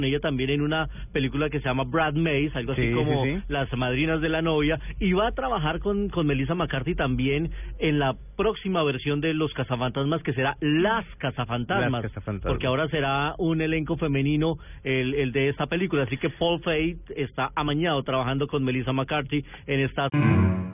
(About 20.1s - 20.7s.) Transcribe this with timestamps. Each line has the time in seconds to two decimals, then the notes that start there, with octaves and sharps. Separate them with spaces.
20.14 D3
20.22 A2
20.30 F#2